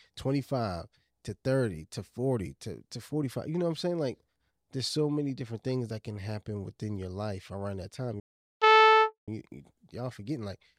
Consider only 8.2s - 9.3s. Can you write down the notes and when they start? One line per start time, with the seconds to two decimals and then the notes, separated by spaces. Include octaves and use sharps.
8.62 A4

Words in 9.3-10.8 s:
You, you y'all forgetting like